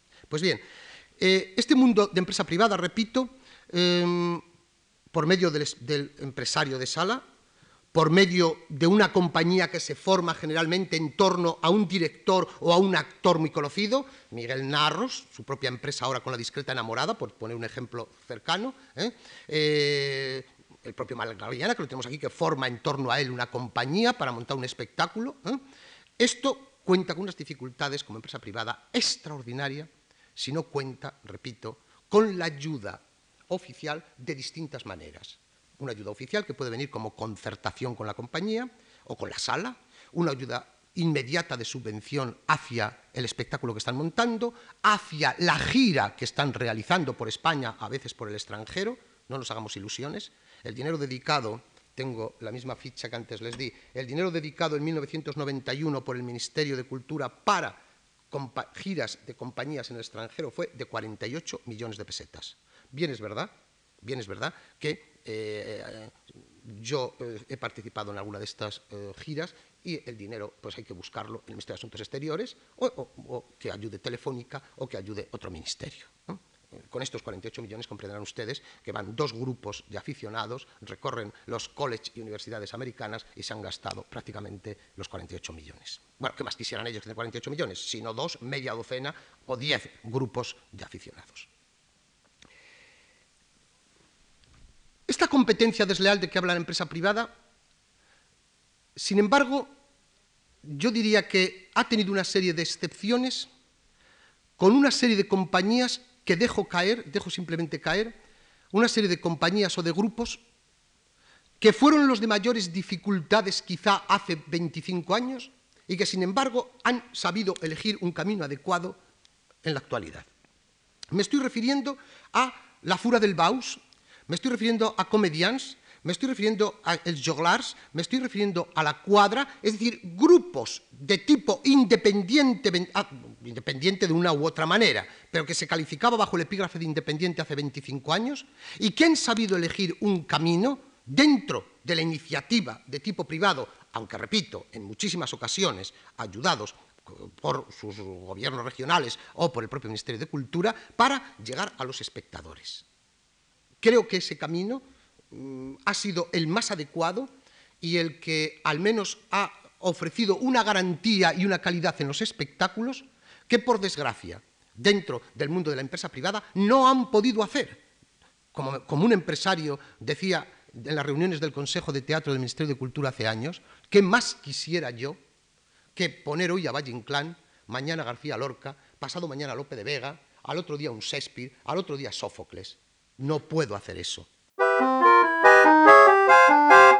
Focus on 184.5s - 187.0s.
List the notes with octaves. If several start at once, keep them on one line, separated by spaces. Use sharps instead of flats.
G4 B4 E5
C4
F4 A#4
E4
G4 B4 D#5 G#5
D#4
G#4 C#5 E5
G4
C5 F5 G#5
D4
G4 C5 F5 G#5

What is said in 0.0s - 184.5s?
Pues bien, este mundo de empresa privada, repito, por medio del, del, empresario de sala, por medio de una compañía que se forma generalmente en torno a un director o a un actor muy conocido, Miguel Narros, su propia empresa ahora con la discreta enamorada, por poner un ejemplo cercano, ¿eh? Eh, el propio Malgariana, que lo tenemos aquí, que forma en torno a él una compañía para montar un espectáculo. Esto cuenta con unas dificultades como empresa privada extraordinaria si no cuenta, repito, con la ayuda oficial de distintas maneras. Una ayuda oficial que puede venir como concertación con la compañía o con la sala, una ayuda inmediata de subvención hacia el espectáculo que están montando, hacia la gira que están realizando por España, a veces por el extranjero, no nos hagamos ilusiones. El dinero dedicado, tengo la misma ficha que antes les di, el dinero dedicado en 1991 por el Ministerio de Cultura para giras de compañías en el extranjero fue de 48 millones de pesetas. Bien es verdad, bien es verdad que eh, yo eh, he participado en alguna de estas eh, giras y el dinero pues hay que buscarlo en el Ministerio de Asuntos Exteriores o, que ayude Telefónica o que ayude otro ministerio. con estos 48 millones comprenderán ustedes que van dos grupos de aficionados, recorren los college y universidades americanas y se han gastado prácticamente los 48 millones. Bueno, ¿qué más quisieran ellos que tener 48 millones? Sino dos, media docena o diez grupos de aficionados. Esta competencia desleal de que habla la empresa privada, sin embargo, yo diría que ha tenido una serie de excepciones con una serie de compañías que dejo caer, dejo simplemente caer, una serie de compañías o de grupos que fueron los de mayores dificultades quizá hace 25 años y que sin embargo han sabido elegir un camino adecuado en la actualidad. Me estoy refiriendo a la Fura del Baus, me estoy refiriendo a Comedians, me estoy refiriendo a Els Joglars, me estoy refiriendo a la Cuadra, es decir, grupos de tipo independiente, ah, independiente de una u otra manera, pero que se calificaba bajo el epígrafe de independiente hace 25 años y que han sabido elegir un camino dentro de la iniciativa de tipo privado, aunque repito, en muchísimas ocasiones ayudados por sus gobiernos regionales o por el propio Ministerio de Cultura, para llegar a los espectadores. Creo que ese camino Mm, ha sido el más adecuado y el que al menos ha ofrecido una garantía y una calidad en los espectáculos que, por desgracia, dentro del mundo de la empresa privada no han podido hacer. Como, un empresario decía en las reuniones del Consejo de Teatro del Ministerio de Cultura hace años, ¿qué más quisiera yo que poner hoy a Valle Inclán, mañana García Lorca, pasado mañana Lope de Vega, al otro día un Shakespeare, al otro día Sófocles? No puedo hacer eso.